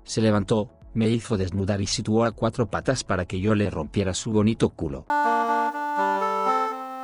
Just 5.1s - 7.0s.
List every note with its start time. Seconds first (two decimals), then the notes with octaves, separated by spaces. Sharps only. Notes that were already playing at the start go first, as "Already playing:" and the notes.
Already playing: D4
5.24 A#3
5.48 D4
5.73 D4
5.97 G3
6.21 A4
6.46 C4
6.70 C4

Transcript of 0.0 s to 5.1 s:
Se levantó, me hizo desnudar y situó a cuatro patas para que yo le rompiera su bonito culo.